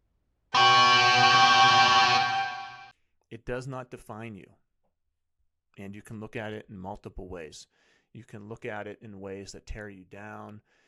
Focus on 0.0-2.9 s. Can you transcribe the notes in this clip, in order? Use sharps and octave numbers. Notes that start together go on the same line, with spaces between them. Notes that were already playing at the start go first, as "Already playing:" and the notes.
B3 F#4 G5